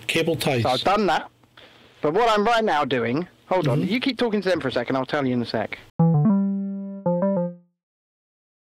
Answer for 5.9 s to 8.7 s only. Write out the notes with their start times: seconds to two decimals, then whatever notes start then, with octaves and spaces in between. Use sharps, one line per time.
5.99 E3
6.14 D3
6.25 A3
6.30 G3
7.06 F3
7.22 G3
7.37 F3